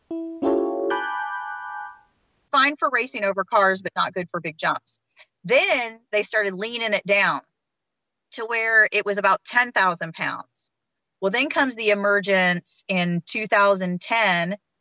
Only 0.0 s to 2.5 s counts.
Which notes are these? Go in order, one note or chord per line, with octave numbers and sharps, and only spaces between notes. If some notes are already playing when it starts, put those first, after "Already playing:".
E4
C#4 E4 F4 G4 A4 C#5
G#5 A5 B5 D6 F#6 G6